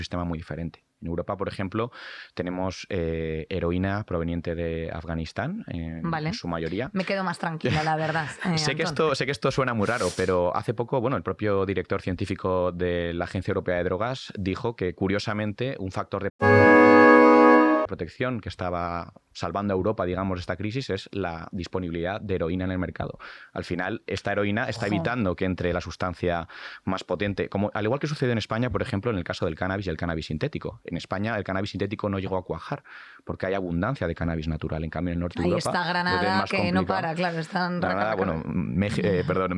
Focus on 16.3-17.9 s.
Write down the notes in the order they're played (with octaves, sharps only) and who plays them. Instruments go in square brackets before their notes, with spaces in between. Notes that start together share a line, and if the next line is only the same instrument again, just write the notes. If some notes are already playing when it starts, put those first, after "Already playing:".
[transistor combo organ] G#2 [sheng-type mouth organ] B3 G#4 C#5
[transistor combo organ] D#4